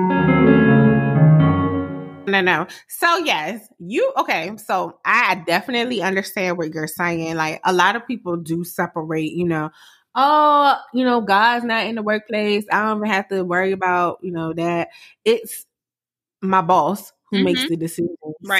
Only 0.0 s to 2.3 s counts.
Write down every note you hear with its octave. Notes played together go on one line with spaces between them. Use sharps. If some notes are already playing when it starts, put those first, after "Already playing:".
Already playing: F#3
C#4
D#2
C4
A3
C#4
C#2
C#2
D#3
F#2 C#4